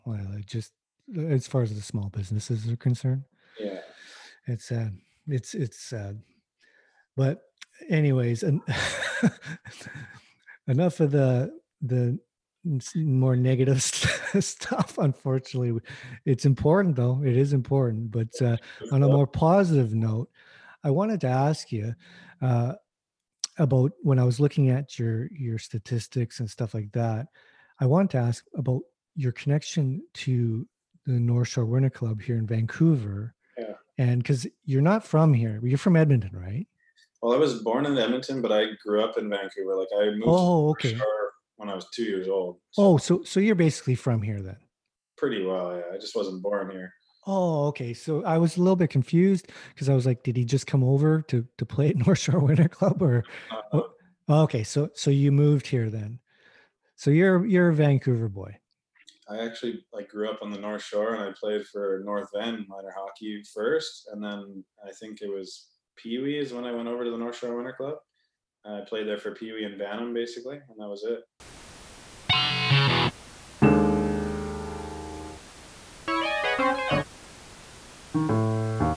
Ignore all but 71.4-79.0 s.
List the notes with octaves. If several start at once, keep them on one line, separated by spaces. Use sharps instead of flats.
F#5 C6
C#3
E2 B2
D#2 G#3 D4 A4 E7
E4 C#5 C#6 C#7
D5 D#5 G#5
G#4 B4 C#5 D#5 F#5
C4 C#4 C5
C5 G#5
G1 D3 C#5 D#5 F#5
D#3
A2
D#2